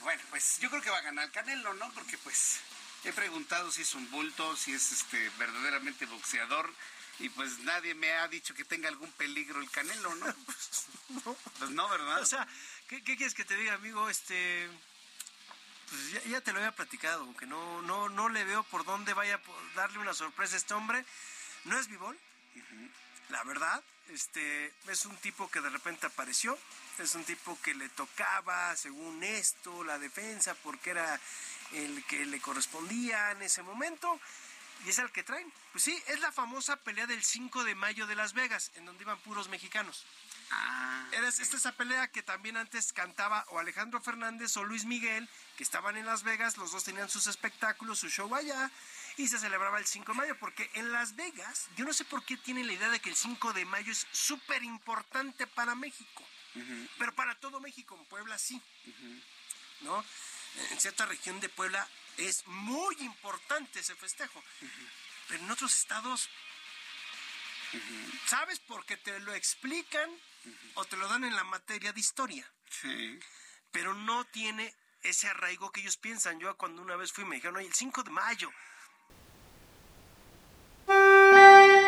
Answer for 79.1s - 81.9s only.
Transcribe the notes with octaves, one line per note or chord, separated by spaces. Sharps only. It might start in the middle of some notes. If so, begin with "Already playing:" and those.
G4
G5 B6